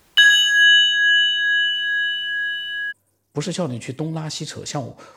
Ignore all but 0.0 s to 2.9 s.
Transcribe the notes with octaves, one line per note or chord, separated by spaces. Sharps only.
G#6 F#7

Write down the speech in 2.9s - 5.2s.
不是叫你去东拉西扯。像我，